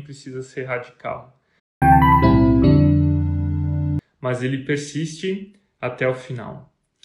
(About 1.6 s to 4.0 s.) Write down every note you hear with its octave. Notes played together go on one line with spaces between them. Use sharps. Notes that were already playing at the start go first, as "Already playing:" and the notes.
D2 C3 E3 G5
A5
B5
B5
B1 A2 G3 C4 E4
F2 D3 G3 D4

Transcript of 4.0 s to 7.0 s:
mas ele persiste até o final.